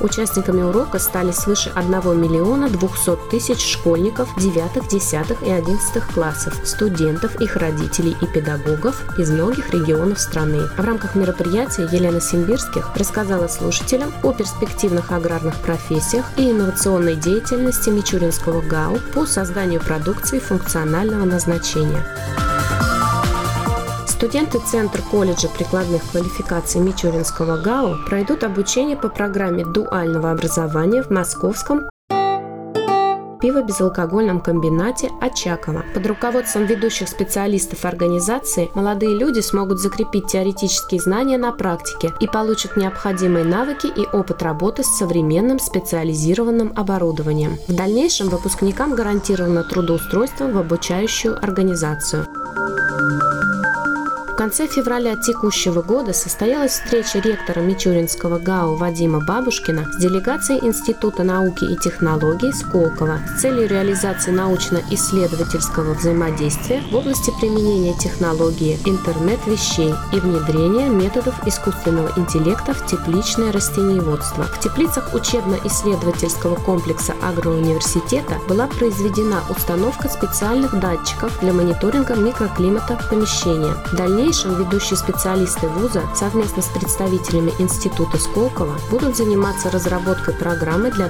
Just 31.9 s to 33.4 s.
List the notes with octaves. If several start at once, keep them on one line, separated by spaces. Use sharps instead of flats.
A2 E3 G4
A4
G4